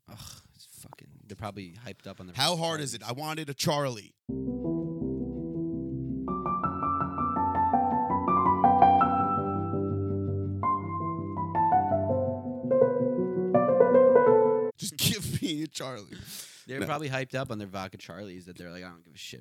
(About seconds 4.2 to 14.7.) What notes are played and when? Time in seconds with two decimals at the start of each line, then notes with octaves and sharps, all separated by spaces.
4.29 C2
4.47 B3
4.64 E3
4.82 E3
5.01 C2
5.19 B3
5.36 E3
5.55 E3
5.73 C2
5.92 C3
6.09 C2
6.28 F#3 D6
6.46 F#3 D6
6.64 F#2 E6
6.82 F#2 D6
7.01 F#2 E6
7.18 B3 D6
7.36 F#2 A5
7.54 F#2 A5
7.72 B3 G5
7.91 B3 A5
8.09 F#2 B5
8.27 F#3 D6
8.37 C6
8.45 F#2 B5
8.64 B3 G5
8.82 F#2 G5
9.01 B3 E6
9.19 G2
9.37 G2
9.55 E3
9.73 G2
9.90 G2
10.10 G2
10.27 G2
10.46 G2
10.63 G2 C6
10.82 E3
11.00 E3
11.18 G2
11.37 E3 B5
11.55 E3 A5
11.72 G2 F#5
11.90 G2 E5
12.09 B2 C5
12.27 B2
12.45 B3
12.63 B2
12.71 C5
12.81 B2 B4
13.00 B2
13.17 F#3
13.36 F#3
13.54 B2 D5
13.68 B3 C5
13.80 B4
13.91 B3 C5
14.09 B3
14.15 B4
14.26 B2 A4
14.45 B3